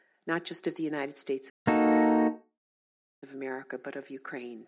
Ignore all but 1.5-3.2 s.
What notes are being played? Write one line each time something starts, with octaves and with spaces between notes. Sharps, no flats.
A#3 D#4 F#4 A4